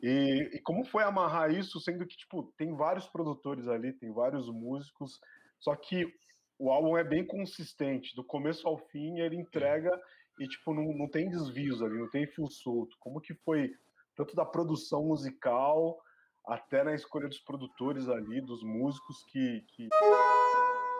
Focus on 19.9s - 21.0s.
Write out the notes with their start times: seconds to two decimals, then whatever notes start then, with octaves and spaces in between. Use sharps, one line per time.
19.91 D#5
20.01 G#4
20.11 B4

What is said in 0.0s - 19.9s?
E, e, como foi amarrar isso, sendo que, tipo, tem vários produtores ali, tem vários músicos, só que o álbum é bem consistente, do começo ao fim ele entrega e, tipo, não, não tem desvios ali, não tem fio solto. Como que foi, tanto da produção musical, até na escolha dos produtores ali, dos músicos que